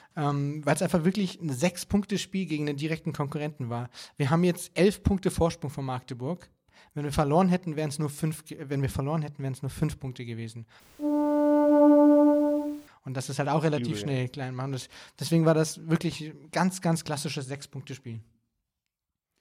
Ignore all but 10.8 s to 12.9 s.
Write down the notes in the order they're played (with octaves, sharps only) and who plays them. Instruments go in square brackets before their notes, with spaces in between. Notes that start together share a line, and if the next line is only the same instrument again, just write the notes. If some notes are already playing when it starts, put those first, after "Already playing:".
[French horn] D4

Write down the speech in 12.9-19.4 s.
Und das ist halt auch relativ Übel, schnell klein machen. Das, deswegen war das wirklich ganz, ganz klassisches Sechs-Punkte-Spiel.